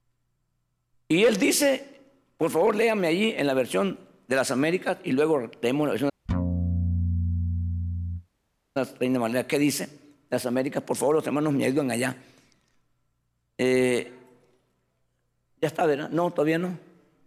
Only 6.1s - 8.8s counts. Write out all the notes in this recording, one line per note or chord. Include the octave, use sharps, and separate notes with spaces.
F2 A#3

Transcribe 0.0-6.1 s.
Y Él dice, por favor, léame allí en la versión de las Américas y luego leemos la versión